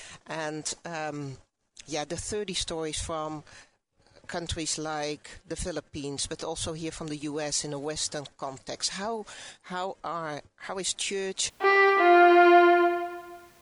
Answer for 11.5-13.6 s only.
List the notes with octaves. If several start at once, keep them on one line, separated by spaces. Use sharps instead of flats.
G4
F4